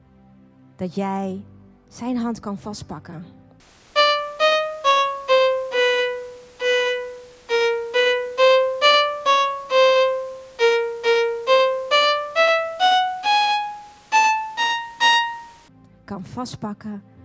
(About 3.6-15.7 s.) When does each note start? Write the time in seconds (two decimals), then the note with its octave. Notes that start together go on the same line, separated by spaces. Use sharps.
3.96 D5
4.40 D#5
4.85 C#5
5.29 C5
5.73 B4
6.61 B4
7.50 A#4
7.94 B4
8.38 C5
8.82 D5
9.26 C#5
9.71 C5
10.59 A#4
11.04 A#4
11.47 C5
11.92 D5
12.36 E5
12.80 F#5
13.24 G#5
14.13 A5
14.58 A#5
15.01 A#5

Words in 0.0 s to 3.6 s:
dat jij zijn hand kan vastpakken.